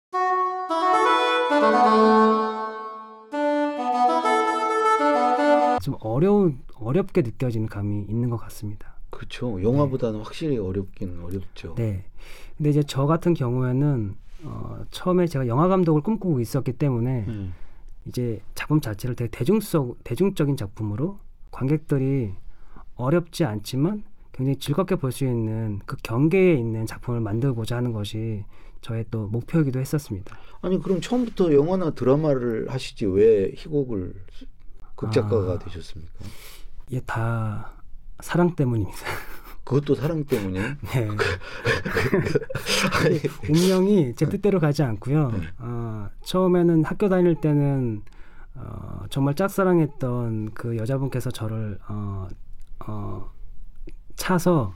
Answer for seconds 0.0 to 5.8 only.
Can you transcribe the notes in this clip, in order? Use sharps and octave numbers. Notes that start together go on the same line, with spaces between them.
F#4
E4
F#4
A4
B4
D4
A3
B3
A3
D4
B3
B3
E4
A4
A4
A4
A4
D4
B3
D4
B3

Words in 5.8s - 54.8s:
좀 어려운 어렵게 느껴지는 감이 있는 것 같습니다. 그렇죠. 영화보다는 확실히 어렵긴 어렵죠. 네. 근데 이제 저 같은 경우에는 어, 처음에 제가 영화 감독을 꿈꾸고 있었기 때문에 음. 이제 작품 자체를 되게 대중적 대중적인 작품으로 관객들이 어렵지 않지만 굉장히 즐겁게 볼수 있는 그 경계에 있는 작품을 만들고자 하는 것이 저의 또 목표이기도 했었습니다. 아니 그럼 처음부터 영화나 드라마를 하시지 왜 희곡을 극작가가 아. 되셨습니까? 이게 다 사랑 때문입니다. 그것도 사랑 때문에. 네. 운명이 제 뜻대로 가지 않고요. 어, 처음에는 학교 다닐 때는 어, 정말 짝사랑했던 그 여자분께서 저를 어, 어, 차서